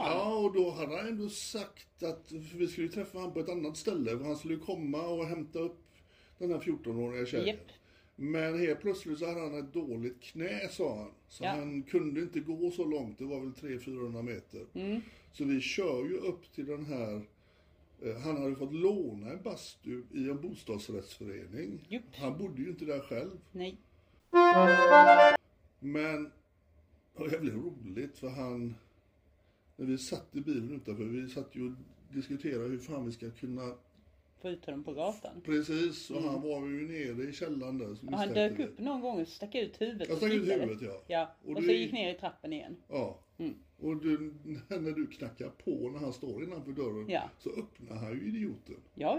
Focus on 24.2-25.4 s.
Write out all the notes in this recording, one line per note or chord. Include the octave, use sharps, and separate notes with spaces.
F4
F#3
C5
D4
F5
D5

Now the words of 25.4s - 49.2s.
Men det var jävligt roligt för han, när vi satt i bilen utanför, vi satt ju och diskuterade hur fan vi ska kunna, Få ut honom på gatan. precis, och han var ju nere i källaren där. Och han dök vi. upp någon gång och stack ut huvudet Jag stack ut huvudet, ja. Ja, Och och, det- så gick ner i trappen igen. Ja. Och du, när du knackar på när han står innanför dörren Ja. så öppnar han ju idioten. Ja,